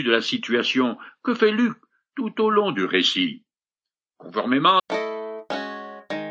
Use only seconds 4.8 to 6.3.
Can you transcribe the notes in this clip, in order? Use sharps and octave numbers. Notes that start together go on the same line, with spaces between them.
A3 E4 A4 D#5
G#3 C#4 F#4
D#3 G#3